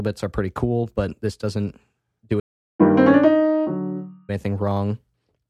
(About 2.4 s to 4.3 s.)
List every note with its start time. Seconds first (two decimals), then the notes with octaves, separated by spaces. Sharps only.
2.80 G2 D#3 G3 A#3
2.97 C4
3.06 C#4
3.14 D4
3.23 D#4
3.66 D3 F#3